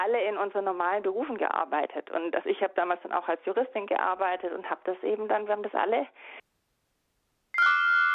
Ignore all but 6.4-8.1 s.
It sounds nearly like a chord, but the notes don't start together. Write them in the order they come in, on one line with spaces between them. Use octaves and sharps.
C7 F6 F#6 D6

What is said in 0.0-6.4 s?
alle in unseren normalen Berufen gearbeitet und also ich habe damals dann auch als Juristin gearbeitet und habe das eben dann, wir haben das alle